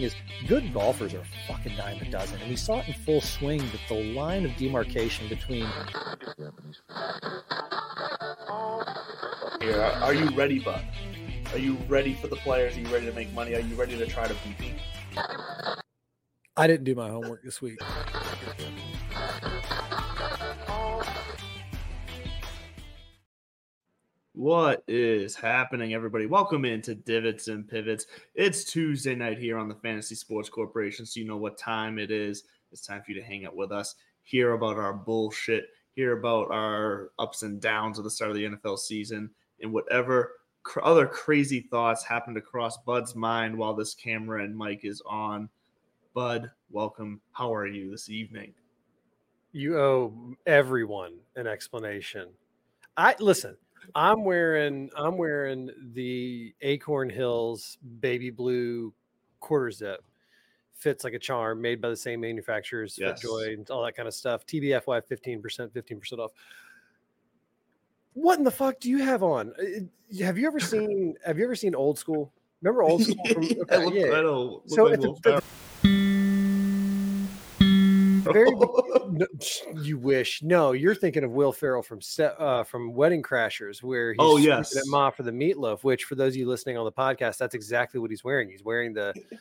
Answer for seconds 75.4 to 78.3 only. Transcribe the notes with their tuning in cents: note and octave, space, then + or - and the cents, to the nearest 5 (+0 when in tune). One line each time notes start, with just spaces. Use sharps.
G3 +10
G3 -25